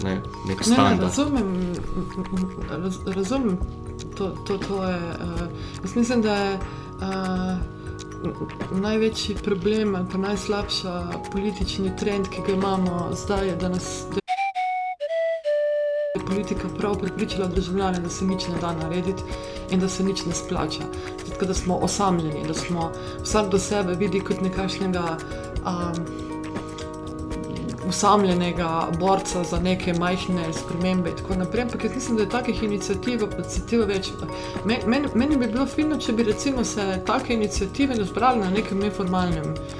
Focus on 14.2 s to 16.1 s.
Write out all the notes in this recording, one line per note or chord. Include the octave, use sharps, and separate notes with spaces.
F#5
G5
F#5
D5
E5
D5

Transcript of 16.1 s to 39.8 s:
je politika prav pripričala državljane, da se nič ne da narediti in da se nič ne splača. Zato, da smo osamljeni, da smo vsak do sebe vidi kot nekakšnega. Um, usamljenega borca za neke majhne spremembe in tako naprej. Ampak jaz mislim, da je takih inicijativ, inicijativ več. Men, men, meni bi bilo fino, če bi recimo se take inicijative zbrali na nekem neformalnem